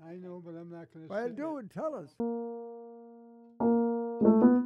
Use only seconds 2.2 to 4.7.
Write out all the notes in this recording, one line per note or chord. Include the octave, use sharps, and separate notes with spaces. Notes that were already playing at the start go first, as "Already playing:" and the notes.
Already playing: A#3
A#3
G#3
A3
B3